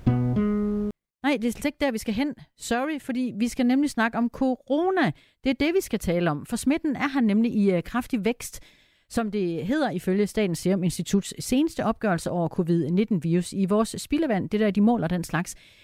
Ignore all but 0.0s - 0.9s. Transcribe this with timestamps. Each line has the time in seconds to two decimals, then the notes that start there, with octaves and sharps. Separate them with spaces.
0.06 B2 B3
0.36 G#3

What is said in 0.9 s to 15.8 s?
Nej, det er slet ikke der, vi skal hen. Sorry, fordi vi skal nemlig snakke om corona. Det er det, vi skal tale om, for smitten er her nemlig i kraftig vækst. som det hedder ifølge Statens Serum Instituts seneste opgørelse over covid-19-virus i vores spildevand. Det der, de måler den slags.